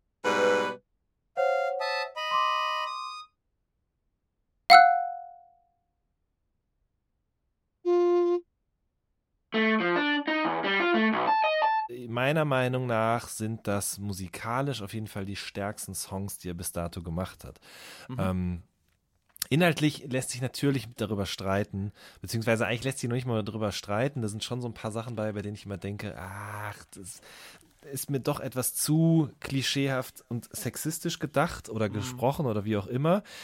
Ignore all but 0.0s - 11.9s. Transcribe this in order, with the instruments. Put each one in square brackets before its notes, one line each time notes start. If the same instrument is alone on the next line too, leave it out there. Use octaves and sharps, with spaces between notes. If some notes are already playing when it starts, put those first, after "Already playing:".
[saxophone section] G#2 B2 G3 B4
[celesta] C5 C#5 F#5 [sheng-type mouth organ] F5
[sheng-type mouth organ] E5 A5 D#6
D#5 B5
[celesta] C6 D6
[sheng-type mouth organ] D#6
[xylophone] F5 F#5 E6 F#6
[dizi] F4
[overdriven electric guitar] A3
F3
D4
D#4
E2
G3
F4
A3
B1
A5
D#5
A5